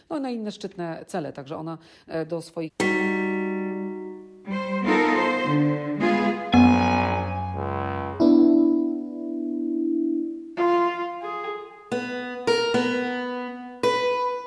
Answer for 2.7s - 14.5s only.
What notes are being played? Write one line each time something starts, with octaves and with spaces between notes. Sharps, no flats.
G3 D#4 F#4 B6
G3 C5
B3 D#4 F4 A4 A#4
C5
D3
G#3 B3 F4 G#4
A#1 F#2 B3 G#5
C#2
B3 D4 E4
F4
G#4
B3
A#4
B3
B4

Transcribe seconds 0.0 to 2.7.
no i na inne szczytne cele, także ona do swojej